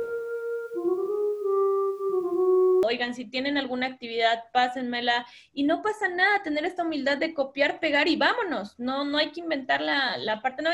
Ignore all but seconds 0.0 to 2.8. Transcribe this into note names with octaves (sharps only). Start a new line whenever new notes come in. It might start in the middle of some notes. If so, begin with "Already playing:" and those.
Already playing: A#4
F4
F#4
G4
G#4
G4
G4
F#4
F4
F#4